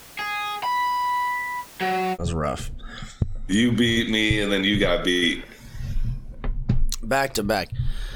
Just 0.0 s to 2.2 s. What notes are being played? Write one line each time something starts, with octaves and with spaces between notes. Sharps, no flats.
G#4
B5
F#3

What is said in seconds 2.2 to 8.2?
was rough. You beat me, and then you got beat. Back to back.